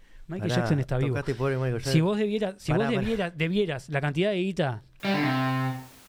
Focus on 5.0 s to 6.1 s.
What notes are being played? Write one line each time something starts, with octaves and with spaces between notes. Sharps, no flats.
G3
D3
C3